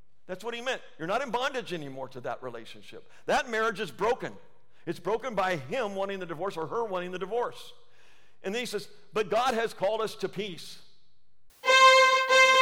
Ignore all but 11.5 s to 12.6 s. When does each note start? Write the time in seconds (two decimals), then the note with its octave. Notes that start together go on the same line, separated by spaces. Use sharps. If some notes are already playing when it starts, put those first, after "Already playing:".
11.67 C5
12.30 C5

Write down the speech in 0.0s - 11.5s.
That's what he meant. You're not in bondage anymore to that relationship. That marriage is broken. It's broken by him wanting the divorce or her wanting the divorce. And then he says, But God has called us to peace.